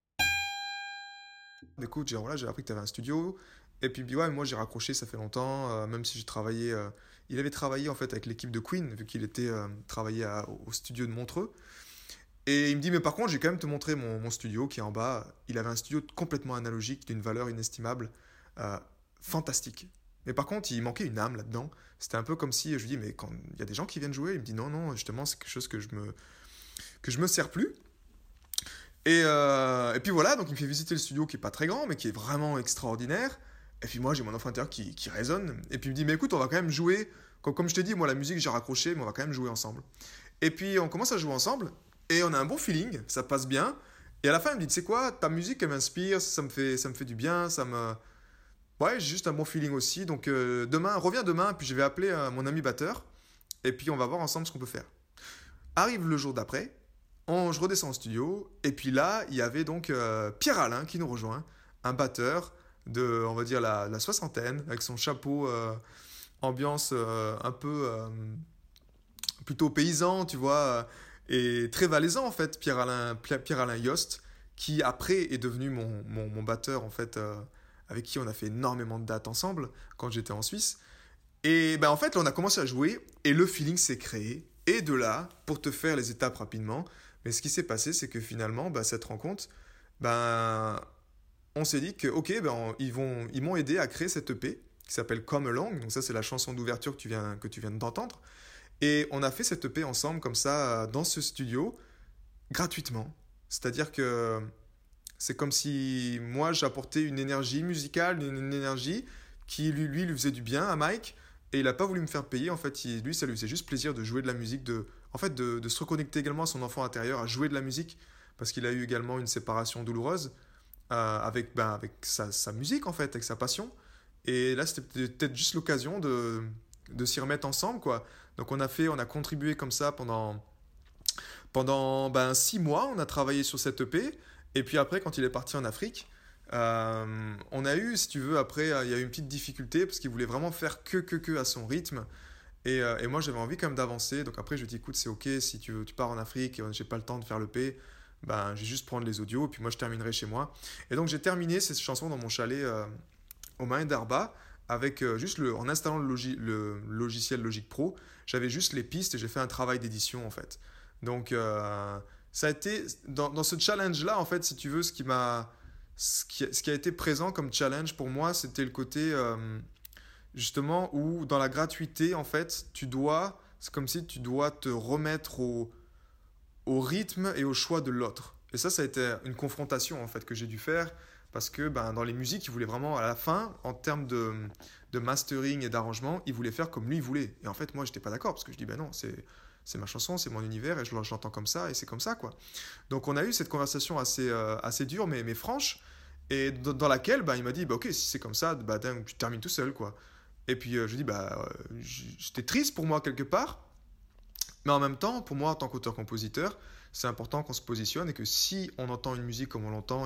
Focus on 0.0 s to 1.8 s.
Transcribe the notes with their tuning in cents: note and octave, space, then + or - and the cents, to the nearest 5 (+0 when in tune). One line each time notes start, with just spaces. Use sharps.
G5 +40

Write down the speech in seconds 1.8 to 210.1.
Bah, écoute, j'ai voilà, appris que tu avais un studio. Et puis, ouais, moi j'ai raccroché, ça fait longtemps, euh, même si j'ai travaillé. Euh, il avait travaillé en fait avec l'équipe de Queen, vu qu'il était travaillé au studio de Montreux. Et il me dit, mais par contre, j'ai quand même te montrer mon, mon, studio qui est en bas. Il avait un studio complètement analogique, d'une valeur inestimable, fantastique. Mais par contre, il manquait une âme là-dedans. C'était un peu comme si je lui dis, mais quand il y a des gens qui viennent jouer, il me dit, non, non, justement, c'est quelque chose que je me, que je me sers plus. Et, et puis voilà, donc il me fait visiter le studio qui est pas très grand, mais qui est vraiment extraordinaire. Et puis moi, j'ai mon enfant intérieur qui, qui résonne. Et puis il me dit, mais écoute, on va quand même jouer. Comme, comme je t'ai dit, moi, la musique, j'ai raccroché, mais on va quand même jouer ensemble. Et puis on commence à jouer ensemble. Et on a un bon feeling, ça passe bien. Et à la fin, il me dit, tu sais quoi, ta musique, elle m'inspire, ça me fait, ça me fait du bien, ça me... Ouais, juste un bon feeling aussi. Donc euh, demain, reviens demain, puis je vais appeler euh, mon ami batteur. Et puis on va voir ensemble ce qu'on peut faire. Arrive le jour d'après, je redescends au studio, et puis là, il y avait donc euh, Pierre Alain qui nous rejoint, un batteur de, on va dire, la, soixantaine, avec son chapeau ambiance un peu plutôt paysan, tu vois, et très valaisan en fait, Pierre Alain, Pierre Alain Yost, qui après est devenu mon, mon batteur en fait, avec qui on a fait énormément de dates ensemble quand j'étais en Suisse. Et ben en fait, on a commencé à jouer et le feeling s'est créé. Et de là, pour te faire les étapes rapidement, mais ce qui s'est passé, c'est que finalement, bah, cette rencontre, ben, on s'est dit que, ok, ben, ils, vont, ils m'ont aidé à créer cette EP qui s'appelle Come Along. Donc ça, c'est la chanson d'ouverture que que tu viens d'entendre. Et on a fait cette EP ensemble, comme ça, dans ce studio, gratuitement. C'est-à-dire que c'est comme si moi, j'apportais une énergie musicale, une énergie qui, lui, lui, lui faisait du bien à Mike. Et il n'a pas voulu me faire payer. En fait, lui, ça lui faisait juste plaisir de jouer de la musique, de, en fait, de, se reconnecter également à son enfant intérieur, à jouer de la musique, parce qu'il a eu également une séparation douloureuse euh, avec, ben, avec sa, musique, en fait, avec sa passion. Et là, c'était peut-être juste l'occasion de, de s'y remettre ensemble, quoi. Donc, on a fait, on a contribué comme ça pendant, pendant ben, six mois. On a travaillé sur cette EP. Et puis après, quand il est parti en Afrique, euh, on a eu, si tu veux, après, il y a eu une petite difficulté parce qu'il voulait vraiment faire que, que, que à son rythme. Et, euh, moi, j'avais envie quand même d'avancer. Donc après, je lui ai dit, écoute, c'est ok, si tu, pars en Afrique et j'ai pas le temps de faire le P, ben, je vais juste prendre les audios et puis moi, je terminerai chez moi. Et donc, j'ai terminé cette chanson dans mon chalet euh, au Main d'Arba avec juste en installant le, le logiciel Logic Pro, j'avais juste les pistes et j'ai fait un travail d'édition en fait. Donc, ça a été, dans, dans ce challenge-là, en fait, si tu veux, ce qui m'a ce qui, a été présent comme challenge pour moi, c'était le côté euh, justement où dans la gratuité, en fait, tu dois, c'est comme si tu dois te remettre au, au rythme et au choix de l'autre. Et ça, ça a été une confrontation en fait que j'ai dû faire parce que ben, dans les musiques, il voulait vraiment à la fin, en termes de, de mastering et d'arrangement, il voulait faire comme lui voulait. Et en fait, moi, j'étais pas d'accord parce que je dis ben non, c'est c'est ma chanson, c'est mon univers et je l'entends comme ça et c'est comme ça quoi. Donc on a eu cette conversation assez, euh, assez dure mais, mais franche et dans, laquelle bah, il m'a dit bah ok si c'est comme ça bah tu termines tout seul quoi. Et puis euh, je dis bah euh, j'étais triste pour moi quelque part mais en même temps pour moi en tant qu'auteur-compositeur c'est important qu'on se positionne et que si on entend une musique comme on l'entend